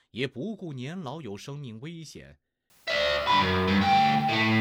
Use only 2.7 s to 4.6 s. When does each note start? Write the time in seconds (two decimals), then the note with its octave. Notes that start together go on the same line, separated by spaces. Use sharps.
2.88 D5 E5
3.27 D3 B4
3.40 F#2
3.67 G2
3.81 D2 G5
4.29 A2 A3